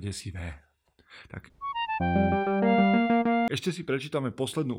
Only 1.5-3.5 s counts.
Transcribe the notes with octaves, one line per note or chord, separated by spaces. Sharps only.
C#6
A#5
A5
F2 G5
G3
G3
G3
A#3 F5
G3
A#3
A#3
A#3 F5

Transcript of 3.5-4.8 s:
ešte si prečítame poslednú